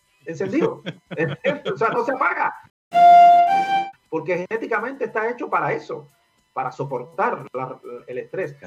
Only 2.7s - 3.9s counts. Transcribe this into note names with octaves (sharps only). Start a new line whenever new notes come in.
F5
G5